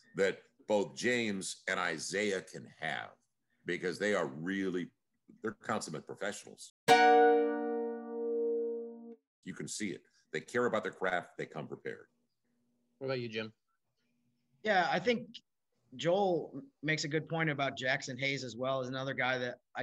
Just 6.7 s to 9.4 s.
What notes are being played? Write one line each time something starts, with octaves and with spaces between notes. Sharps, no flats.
A#3 D4 A#4 F#5